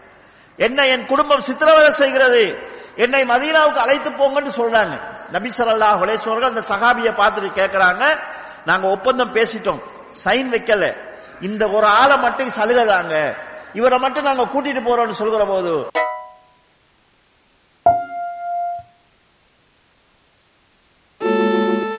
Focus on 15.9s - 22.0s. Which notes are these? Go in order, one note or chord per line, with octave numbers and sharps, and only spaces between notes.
D#5 E5 F#5 B5
F5
G#3 A#3 F4 F#4 A4 C#5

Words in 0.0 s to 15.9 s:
என்ன என் குடும்பம் சித்திரவதை செய்கிறது? என்னை மதீனாவுக்கு அழைத்து போங்கன்னு சொல்றாங்க. நபிசரல்லா அந்த சகாபியை பார்த்துட்டு கேட்கிறாங்க நாங்க ஒப்பந்தம் பேசிட்டோம். சைன் வைக்கல. இந்த ஒரு ஆளை மட்டும் சலுகைதாங்க இவரை மட்டும் நாங்க கூட்டிட்டு போறோம்னு சொல்கிற போது